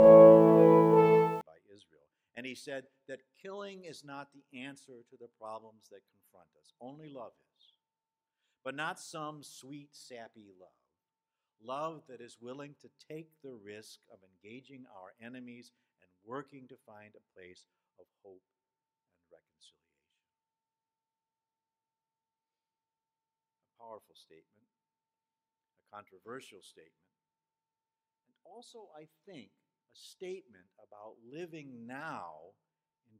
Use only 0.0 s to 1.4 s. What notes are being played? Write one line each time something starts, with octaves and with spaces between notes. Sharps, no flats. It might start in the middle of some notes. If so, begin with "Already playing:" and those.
Already playing: A2 E3 A3 C#5
B4
A4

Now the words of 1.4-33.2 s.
by Israel and he said that killing is not the answer to the problems that confront us, only love is. But not some sweet, sappy love. Love that is willing to take the risk of engaging our enemies and working to find a place of hope and reconciliation. A powerful statement, a controversial statement, also, I think, a statement about living now in